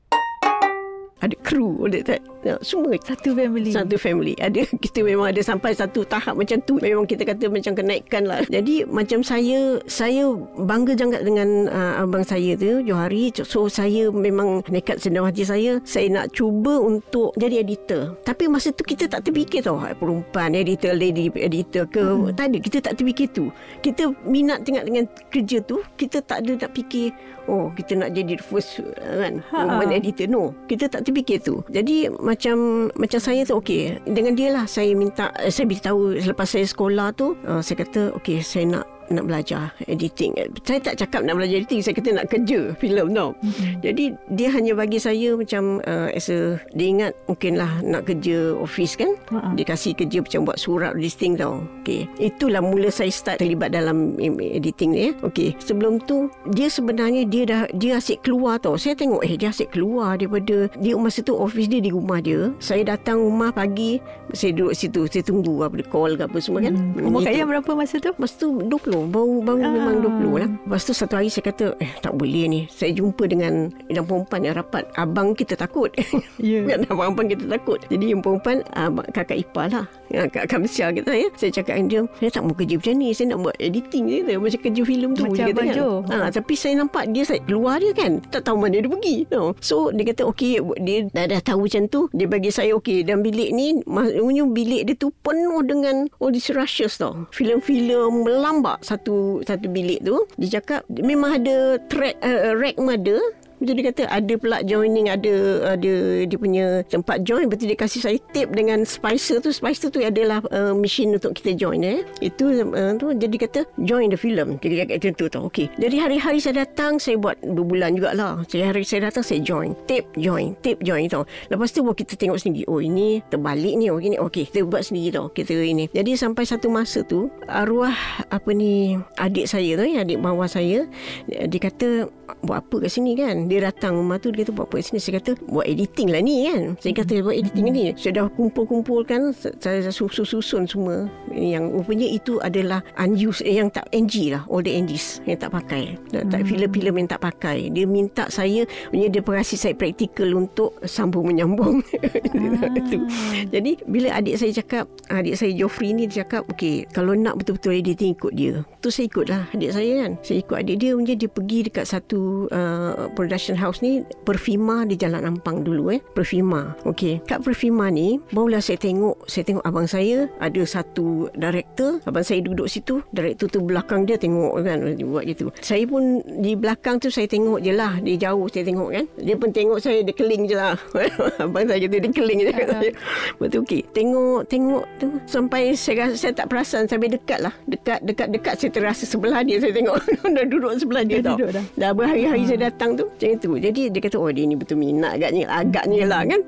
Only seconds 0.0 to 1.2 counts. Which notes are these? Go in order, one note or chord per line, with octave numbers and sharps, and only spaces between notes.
A#5
F#4 G#4
G4